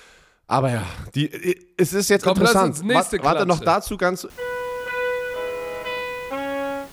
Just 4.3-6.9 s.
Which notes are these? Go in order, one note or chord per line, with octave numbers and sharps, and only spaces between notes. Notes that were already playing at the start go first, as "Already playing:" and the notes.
B4
B4
G#2 E3 G#3 B4
B4
C#4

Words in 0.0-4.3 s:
Aber ja, die, es ist jetzt Komm, interessant. uns nächste Wa- Warte noch dazu ganz.